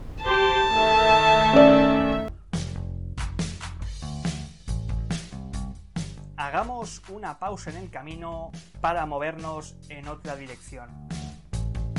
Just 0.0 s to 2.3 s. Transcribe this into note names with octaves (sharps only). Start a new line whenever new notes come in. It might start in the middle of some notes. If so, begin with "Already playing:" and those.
G4 C5 A5
D#3 A3 E5
C#4 D5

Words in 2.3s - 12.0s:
Hagamos una pausa en el camino para movernos en otra dirección.